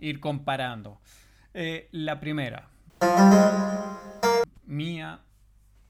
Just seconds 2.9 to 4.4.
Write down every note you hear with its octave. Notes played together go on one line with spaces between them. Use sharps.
F3
G3
G#3
A#3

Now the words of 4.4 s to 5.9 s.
mía,